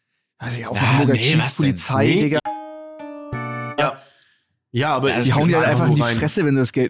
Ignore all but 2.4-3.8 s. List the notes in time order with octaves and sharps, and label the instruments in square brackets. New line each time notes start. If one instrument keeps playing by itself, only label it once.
[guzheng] D#4 [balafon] G#5
[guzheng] D4
[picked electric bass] B2 A#3 [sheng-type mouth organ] A4 D5 F#5 [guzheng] E5